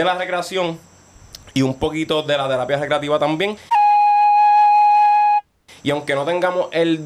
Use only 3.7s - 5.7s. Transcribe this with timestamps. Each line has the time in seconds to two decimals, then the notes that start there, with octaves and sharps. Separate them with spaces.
3.71 A#5
3.75 G#5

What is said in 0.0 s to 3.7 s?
la recreación y un poquito de la terapia recreativa también.